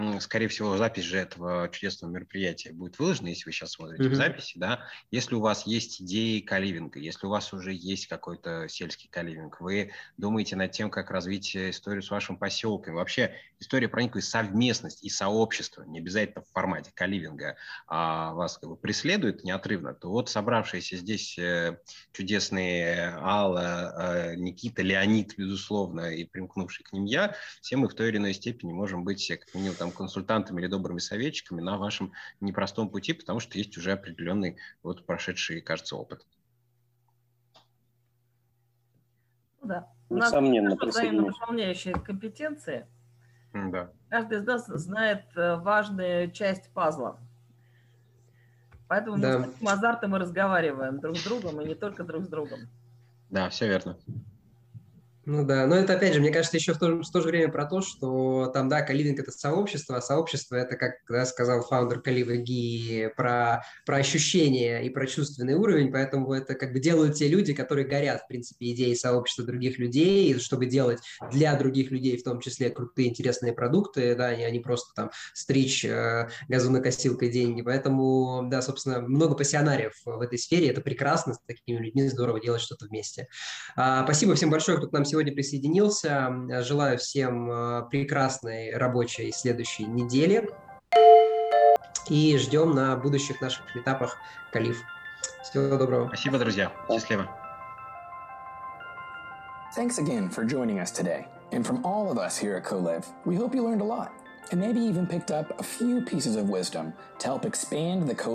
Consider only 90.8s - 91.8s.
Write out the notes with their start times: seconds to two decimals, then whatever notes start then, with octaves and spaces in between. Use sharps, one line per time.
90.92 A4 F5
91.51 A4 D5 F5